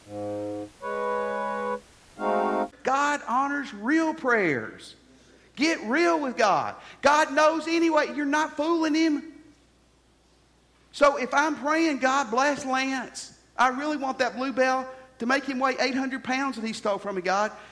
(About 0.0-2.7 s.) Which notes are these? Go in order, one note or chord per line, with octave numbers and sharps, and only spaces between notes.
G#2
G#3 B4 C#5
G#3 A3 C4 D#4 F#4 F5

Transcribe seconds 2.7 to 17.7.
God honors real prayers. Get real with God. God knows anyway. You're not fooling Him. So if I'm praying, God bless Lance, I really want that Blue Bell to make him weigh 800 pounds that he stole from me, God.